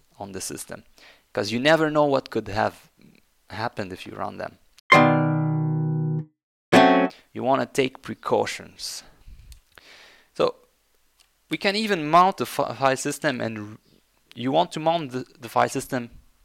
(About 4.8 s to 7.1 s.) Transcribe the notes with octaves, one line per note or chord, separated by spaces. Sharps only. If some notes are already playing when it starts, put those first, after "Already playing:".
B2 D#3 D5 C6
F#3 A3 C4 C#4